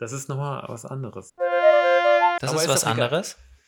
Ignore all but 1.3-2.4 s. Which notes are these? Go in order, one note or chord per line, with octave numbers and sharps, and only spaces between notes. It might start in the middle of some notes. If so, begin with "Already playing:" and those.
F4 C5
C5
D#5
D5
C5
D5
A5